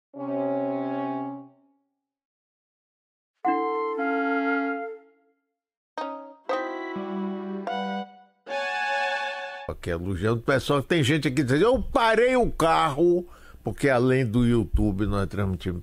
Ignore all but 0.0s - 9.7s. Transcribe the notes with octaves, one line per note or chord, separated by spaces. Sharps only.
C3 C#4
D4 E4 A4 F#5 C6
C#4 F5
C#4 D#4
C4 D#4 E4 F#4 C5 B6
G3
B4 F5 F#5
C#5 F#5 G#5 A5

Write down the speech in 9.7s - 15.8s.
aqui elogiando. O pessoal, tem gente aqui dizendo, eu parei o carro, porque além do YouTube nós transmitimos